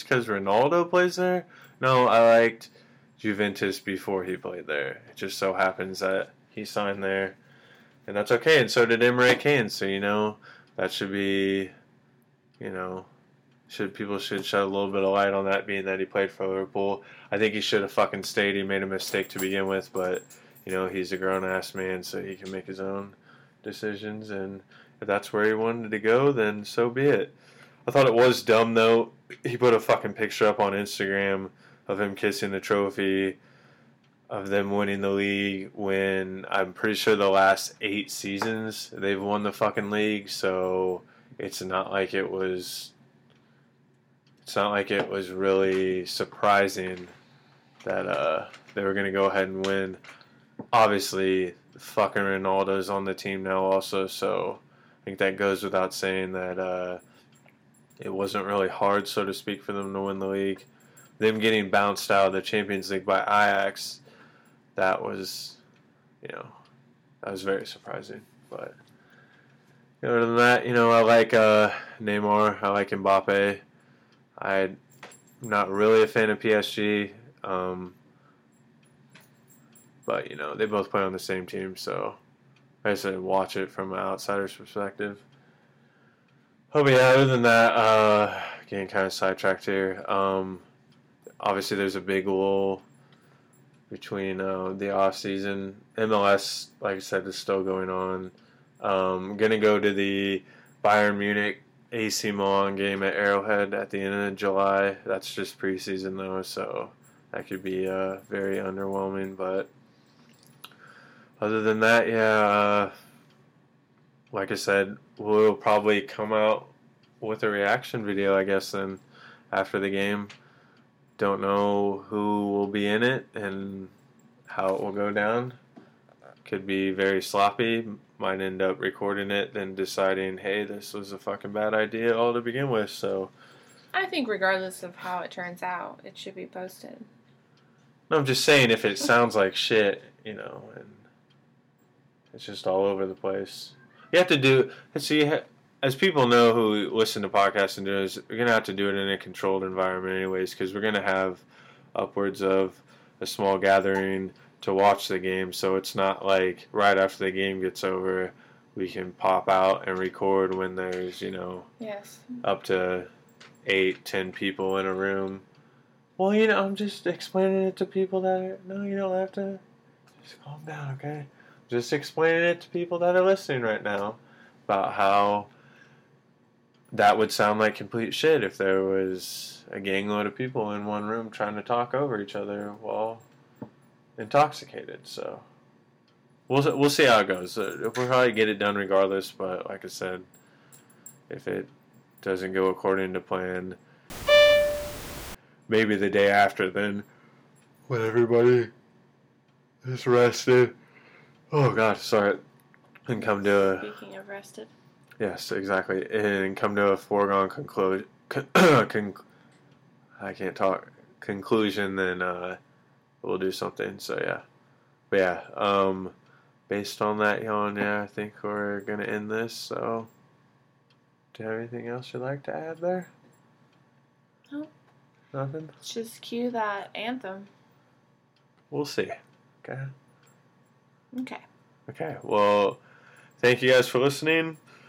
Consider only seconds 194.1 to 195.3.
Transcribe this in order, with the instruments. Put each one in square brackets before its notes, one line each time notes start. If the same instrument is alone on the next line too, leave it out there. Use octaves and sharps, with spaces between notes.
[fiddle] D5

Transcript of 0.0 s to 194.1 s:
because Ronaldo plays there? No, I liked Juventus before he played there. It just so happens that he signed there, and that's okay. And so did Emre Can. So you know that should be, you know, should people should shed a little bit of light on that, being that he played for Liverpool. I think he should have fucking stayed. He made a mistake to begin with, but you know he's a grown ass man, so he can make his own decisions. And if that's where he wanted to go, then so be it. I thought it was dumb though. He put a fucking picture up on Instagram of him kissing the trophy of them winning the league when I'm pretty sure the last eight seasons they've won the fucking league, so it's not like it was it's not like it was really surprising that uh, they were gonna go ahead and win. Obviously fucking Ronaldo's on the team now also, so I think that goes without saying that uh, it wasn't really hard, so to speak, for them to win the league them getting bounced out of the Champions League by Ajax, that was, you know, that was very surprising. But other than that, you know, I like uh, Neymar, I like Mbappe. I'm not really a fan of PSG, um, but you know, they both play on the same team, so I said watch it from an outsider's perspective. Oh, yeah, other than that, uh, getting kind of sidetracked here. Um, obviously, there's a big lull between uh, the off season. MLS, like I said, is still going on. Um, gonna go to the Bayern Munich AC Milan game at Arrowhead at the end of July. That's just preseason though, so that could be uh, very underwhelming. But other than that, yeah, uh, like I said, we'll probably come out with a reaction video, I guess, then after the game. Don't know who will be in it and how it will go down. Could be very sloppy. Might end up recording it, then deciding, hey, this was a fucking bad idea all to begin with. So I think, regardless of how it turns out, it should be posted. No, I'm just saying if it sounds like shit, you know, and it's just all over the place. You have to do. See, as people know who listen to podcasts and do this, we're gonna have to do it in a controlled environment, anyways, because we're gonna have upwards of a small gathering to watch the game. So it's not like right after the game gets over, we can pop out and record when there's you know Yes. up to eight, ten people in a room. Well, you know, I'm just explaining it to people that are. No, you don't have to. Just calm down, okay? Just explaining it to people that are listening right now about how that would sound like complete shit if there was a gangload of people in one room trying to talk over each other while intoxicated. So we'll we'll see how it goes. Uh, We'll probably get it done regardless. But like I said, if it doesn't go according to plan,